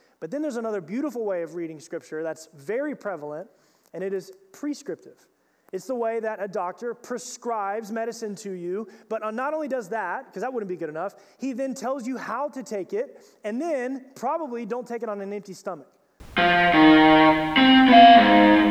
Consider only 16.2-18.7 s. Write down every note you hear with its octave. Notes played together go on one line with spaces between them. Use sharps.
F3
D#3
C4
B3 F5
G#2